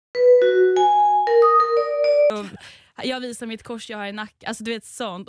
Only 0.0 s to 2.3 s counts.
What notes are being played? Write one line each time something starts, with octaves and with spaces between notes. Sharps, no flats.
B4
F#4
G#5
A#4
D#6
A#4
D5
D5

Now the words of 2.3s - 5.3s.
Och jag visade mitt kors jag har i nacken. Alltså, du vet sånt.